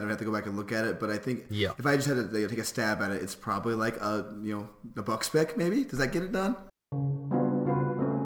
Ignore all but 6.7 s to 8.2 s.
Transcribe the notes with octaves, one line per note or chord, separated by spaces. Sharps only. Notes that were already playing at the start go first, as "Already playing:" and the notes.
C#3
G3 B3 C4 D4 F4 F#4
C#3 F4 F#4 B4
A3 C4 C#4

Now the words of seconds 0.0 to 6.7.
I have to go back and look at it. But I think Yep. if I just had to you know, take a stab at it, it's probably like a you know a Bucks pick maybe. Does that get it done?